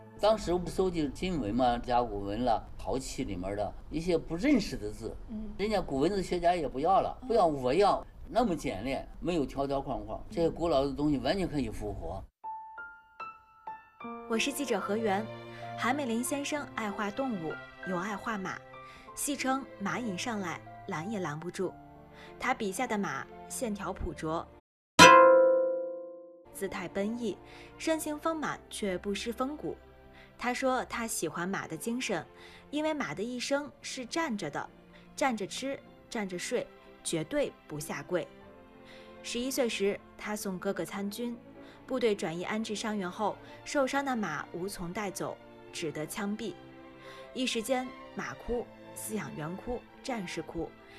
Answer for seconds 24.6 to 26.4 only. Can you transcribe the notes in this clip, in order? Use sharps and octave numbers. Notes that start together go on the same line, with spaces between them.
E4 F4 B4 C5 F5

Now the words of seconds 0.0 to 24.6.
当时搜集金文嘛，甲骨文了，陶器里面的一些不认识的字，嗯，人家古文字学家也不要了，不要我要那么简练，没有条条框框，这些古老的东西完全可以复活。我是记者何源，韩美林先生爱画动物，又爱画马，戏称马瘾上来拦也拦不住。他笔下的马线条朴拙。